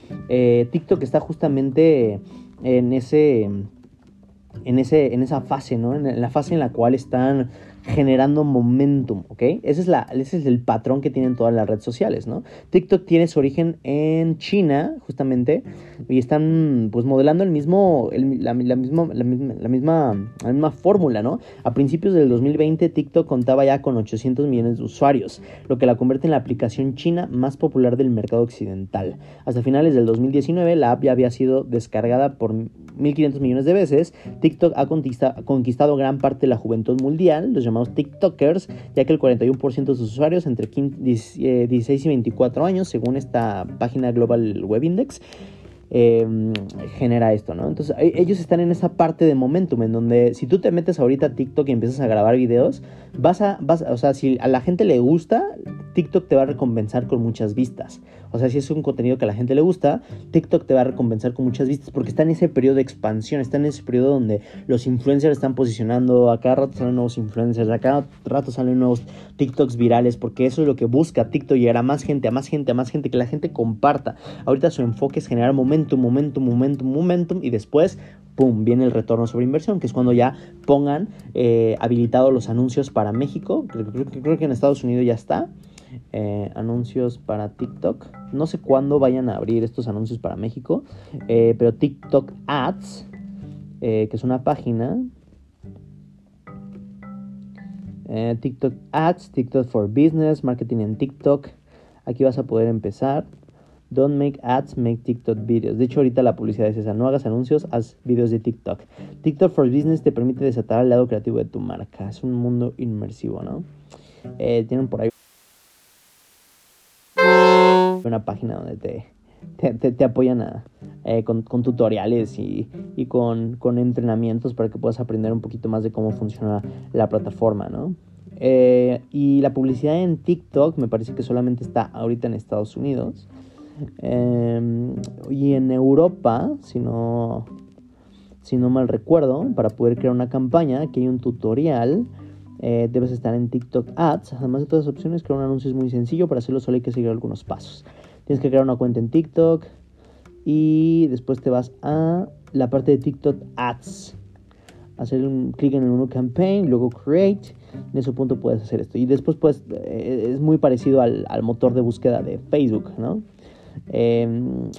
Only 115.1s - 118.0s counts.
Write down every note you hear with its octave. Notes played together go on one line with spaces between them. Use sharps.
F#3 A4 C5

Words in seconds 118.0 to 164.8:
una página donde te, te, apoyan eh, con, tutoriales y, con, entrenamientos para que puedas aprender un poquito más de cómo funciona la plataforma, ¿no? Eh, y la publicidad en TikTok me parece que solamente está ahorita en Estados Unidos. Em, y en Europa, si no, si no mal recuerdo, para poder crear una campaña, aquí hay un tutorial eh, debes estar en TikTok Ads. Además de todas las opciones, crear un anuncio es muy sencillo. Para hacerlo solo hay que seguir algunos pasos. Tienes que crear una cuenta en TikTok y después te vas a la parte de TikTok Ads. Hacer un clic en el menú Campaign, luego Create. En ese punto puedes hacer esto. Y después pues es muy parecido al, motor de búsqueda de Facebook, ¿no? Em,